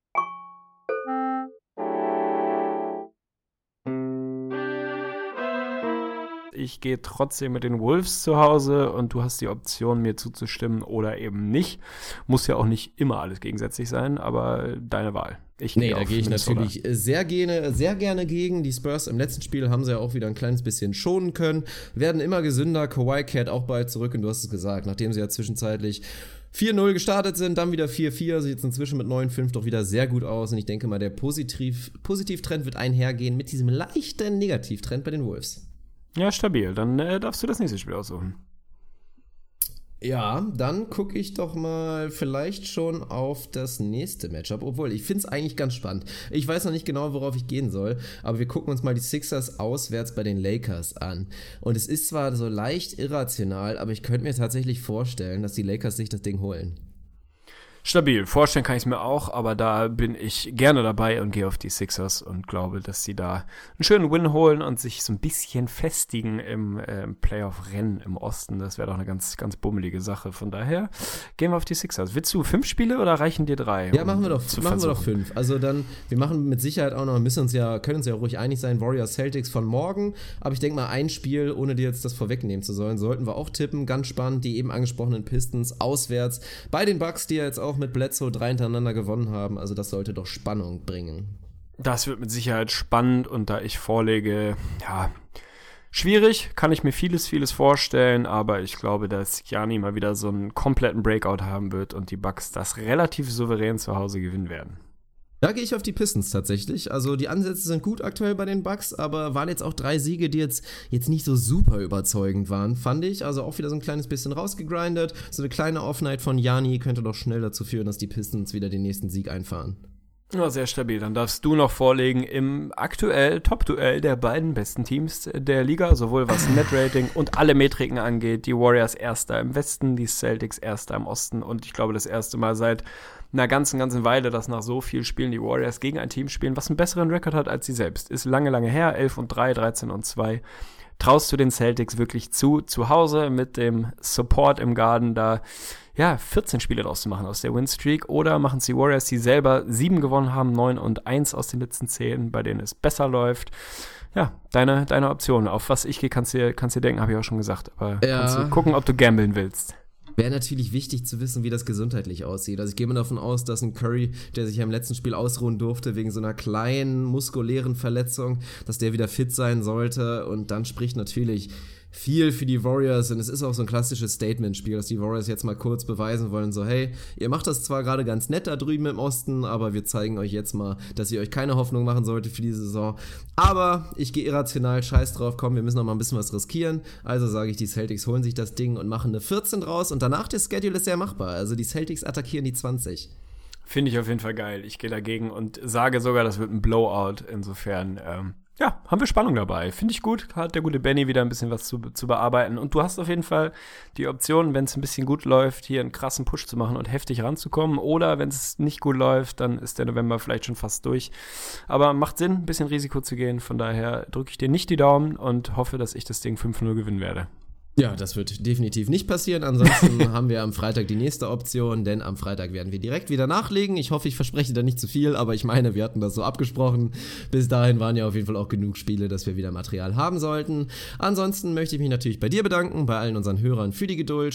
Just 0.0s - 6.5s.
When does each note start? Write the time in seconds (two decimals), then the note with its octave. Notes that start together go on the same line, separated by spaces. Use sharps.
0.15 G#5 C#6
0.89 A4 C5
1.07 C4
1.79 F#3 A3 D4 E4 G4 G#4
3.87 C3
4.52 D4 G4
5.34 B3 C5 E5
5.83 A#3 E4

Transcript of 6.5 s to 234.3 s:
Ich gehe trotzdem mit den Wolves zu Hause und du hast die Option, mir zuzustimmen oder eben nicht. Muss ja auch nicht immer alles gegensätzlich sein, aber deine Wahl. Ich nee, da gehe ich Minnesota. natürlich sehr gerne, sehr gerne gegen. Die Spurs im letzten Spiel haben sie ja auch wieder ein kleines bisschen schonen können, werden immer gesünder. Kawhi kehrt auch bald zurück und du hast es gesagt, nachdem sie ja zwischenzeitlich 4-0 gestartet sind, dann wieder 4-4, sieht jetzt inzwischen mit 9-5 doch wieder sehr gut aus. Und ich denke mal, der Positiv Positivtrend wird einhergehen mit diesem leichten Negativtrend bei den Wolves. Ja, stabil. Dann äh, darfst du das nächste Spiel aussuchen. Ja, dann gucke ich doch mal vielleicht schon auf das nächste Matchup. Obwohl, ich finde es eigentlich ganz spannend. Ich weiß noch nicht genau, worauf ich gehen soll, aber wir gucken uns mal die Sixers auswärts bei den Lakers an. Und es ist zwar so leicht irrational, aber ich könnte mir tatsächlich vorstellen, dass die Lakers sich das Ding holen. Stabil. Vorstellen kann ich es mir auch, aber da bin ich gerne dabei und gehe auf die Sixers und glaube, dass sie da einen schönen Win holen und sich so ein bisschen festigen im äh, Playoff-Rennen im Osten. Das wäre doch eine ganz, ganz bummelige Sache. Von daher gehen wir auf die Sixers. Willst du fünf Spiele oder reichen dir drei? Ja, um machen wir doch, machen wir doch fünf. Also dann, wir machen mit Sicherheit auch noch, müssen uns ja, können uns ja ruhig einig sein, Warriors Celtics von morgen. Aber ich denke mal, ein Spiel, ohne dir jetzt das vorwegnehmen zu sollen, sollten wir auch tippen. Ganz spannend, die eben angesprochenen Pistons auswärts bei den Bucks, die ja jetzt auch auch mit Bledsoe drei hintereinander gewonnen haben. Also das sollte doch Spannung bringen. Das wird mit Sicherheit spannend und da ich vorlege, ja, schwierig, kann ich mir vieles, vieles vorstellen, aber ich glaube, dass Jani mal wieder so einen kompletten Breakout haben wird und die Bucks das relativ souverän zu Hause gewinnen werden. Da gehe ich auf die Pistons tatsächlich. Also die Ansätze sind gut aktuell bei den Bucks, aber waren jetzt auch drei Siege, die jetzt, jetzt nicht so super überzeugend waren, fand ich. Also auch wieder so ein kleines bisschen rausgegrindet. So eine kleine Offenheit von Jani könnte doch schnell dazu führen, dass die Pistons wieder den nächsten Sieg einfahren. Ja, sehr stabil. Dann darfst du noch vorlegen im aktuell Top-Duell der beiden besten Teams der Liga, sowohl was Net-Rating und alle Metriken angeht. Die Warriors erster im Westen, die Celtics erster im Osten und ich glaube das erste Mal seit einer ganzen, ganzen Weile, dass nach so vielen Spielen die Warriors gegen ein Team spielen, was einen besseren Rekord hat als sie selbst. Ist lange, lange her. 11 und 3, 13 und 2. traust du den Celtics wirklich zu, zu Hause mit dem Support im Garden da ja, 14 Spiele draus zu machen aus der Winstreak oder machen es die Warriors, die selber sieben gewonnen haben, neun und eins aus den letzten zehn, bei denen es besser läuft. Ja, deine, deine Option. Auf was ich gehe, kannst du dir, kannst dir denken, habe ich auch schon gesagt. Aber Ja. kannst du gucken, ob du gambeln willst. Wäre natürlich wichtig zu wissen, wie das gesundheitlich aussieht. Also ich gehe mal davon aus, dass ein Curry, der sich ja im letzten Spiel ausruhen durfte, wegen so einer kleinen muskulären Verletzung, dass der wieder fit sein sollte. Und dann spricht natürlich viel für die Warriors und es ist auch so ein klassisches Statement-Spiel, dass die Warriors jetzt mal kurz beweisen wollen, so hey, ihr macht das zwar gerade ganz nett da drüben im Osten, aber wir zeigen euch jetzt mal, dass ihr euch keine Hoffnung machen solltet für die Saison. Aber ich gehe irrational, scheiß drauf, komm, wir müssen noch mal ein bisschen was riskieren. Also sage ich, die Celtics holen sich das Ding und machen eine 14 draus und danach der Schedule ist sehr machbar. Also die Celtics attackieren die 20. Finde ich auf jeden Fall geil. Ich gehe dagegen und sage sogar, das wird ein Blowout. Insofern, ähm, ja, haben wir Spannung dabei. Finde ich gut. Hat der gute Benny wieder ein bisschen was zu, zu bearbeiten. Und du hast auf jeden Fall die Option, wenn es ein bisschen gut läuft, hier einen krassen Push zu machen und heftig ranzukommen. Oder wenn es nicht gut läuft, dann ist der November vielleicht schon fast durch. Aber macht Sinn, ein bisschen Risiko zu gehen. Von daher drücke ich dir nicht die Daumen und hoffe, dass ich das Ding 5-0 gewinnen werde. Ja, das wird definitiv nicht passieren. Ansonsten haben wir am Freitag die nächste Option, denn am Freitag werden wir direkt wieder nachlegen. Ich hoffe, ich verspreche da nicht zu viel, aber ich meine, wir hatten das so abgesprochen. Bis dahin waren ja auf jeden Fall auch genug Spiele, dass wir wieder Material haben sollten. Ansonsten möchte ich mich natürlich bei dir bedanken, bei allen unseren Hörern für die Geduld.